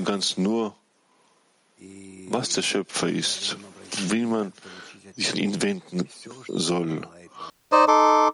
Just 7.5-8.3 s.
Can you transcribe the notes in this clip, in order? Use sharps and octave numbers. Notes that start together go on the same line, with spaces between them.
D#4 C5 D5 D#5
D#4 A4 C6 D6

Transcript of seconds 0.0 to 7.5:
und Ganzen nur, was der Schöpfer ist, wie man sich an ihn wenden soll,